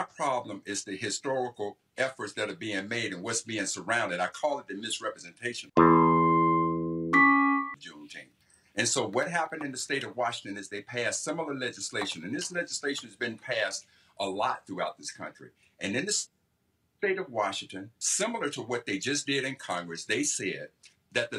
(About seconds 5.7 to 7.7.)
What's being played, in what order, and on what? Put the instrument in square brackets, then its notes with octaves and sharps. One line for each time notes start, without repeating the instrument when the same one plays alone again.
[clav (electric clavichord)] E2 [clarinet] C6
[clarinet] C#4 [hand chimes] C#6 D6 B6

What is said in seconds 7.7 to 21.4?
of Juneteenth. And so, what happened in the state of Washington is they passed similar legislation, and this legislation has been passed a lot throughout this country. And in the state of Washington, similar to what they just did in Congress, they said that the